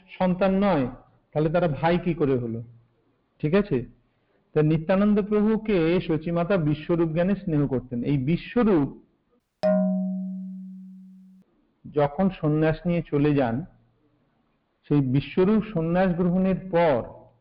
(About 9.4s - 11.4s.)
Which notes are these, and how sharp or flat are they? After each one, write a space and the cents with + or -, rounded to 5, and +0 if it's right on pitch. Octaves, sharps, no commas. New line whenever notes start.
F#3 +25 D#5 +0